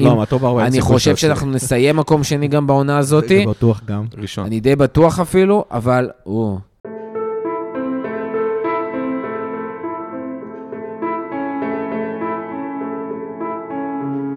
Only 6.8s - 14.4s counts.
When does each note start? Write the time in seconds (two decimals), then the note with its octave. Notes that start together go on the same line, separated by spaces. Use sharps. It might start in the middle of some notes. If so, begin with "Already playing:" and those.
6.85 A3
7.15 A4
7.45 E4
7.75 C4
8.04 A3
8.34 A4
8.64 E4
8.94 C4
9.24 A3
9.53 A4
9.83 E4
10.13 C4
10.42 A3
10.72 A3
11.02 E4
11.32 C#4
11.62 A3
11.92 A3
12.21 E4
12.51 C#4
12.81 A3
13.11 A3
13.40 E4
13.70 C#4
14.01 C#3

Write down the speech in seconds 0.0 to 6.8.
לא, מה top ארבע אין אני סיכוי חושב שאנחנו נסיים מקום שני גם בעונה הזאת, זה בטוח גם. ראשון. אני די בטוח אפילו, אבל, או,